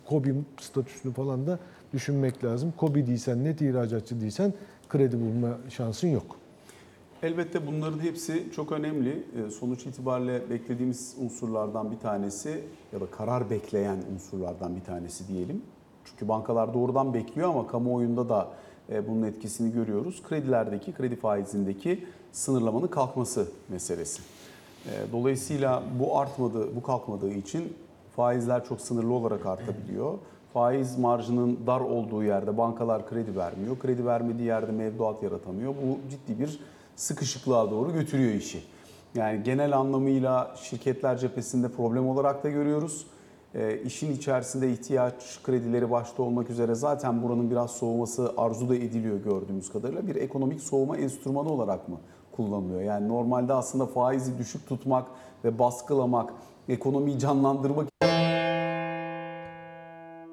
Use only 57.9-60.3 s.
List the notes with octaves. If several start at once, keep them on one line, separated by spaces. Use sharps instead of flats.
E3 C5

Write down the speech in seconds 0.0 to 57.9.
KOBİ statüsünü falan da düşünmek lazım. KOBİ değilsen, net ihracatçı değilsen kredi bulma şansın yok. Elbette bunların hepsi çok önemli. Ee, Sonuç itibariyle beklediğimiz unsurlardan bir tanesi ya da karar bekleyen unsurlardan bir tanesi diyelim. Çünkü bankalar doğrudan bekliyor ama kamuoyunda da e, bunun etkisini görüyoruz. Kredilerdeki, kredi faizindeki sınırlamanın kalkması meselesi. E, Dolayısıyla bu artmadığı, bu kalkmadığı için faizler çok sınırlı olarak artabiliyor. Faiz marjının dar olduğu yerde bankalar kredi vermiyor. Kredi vermediği yerde mevduat yaratamıyor. Bu ciddi bir sıkışıklığa doğru götürüyor işi. Yani genel anlamıyla şirketler cephesinde problem olarak da görüyoruz. E, işin içerisinde ihtiyaç kredileri başta olmak üzere zaten buranın biraz soğuması arzu da ediliyor gördüğümüz kadarıyla. Bir ekonomik soğuma enstrümanı olarak mı kullanılıyor? Yani normalde aslında faizi düşük tutmak ve baskılamak, ekonomiyi canlandırmak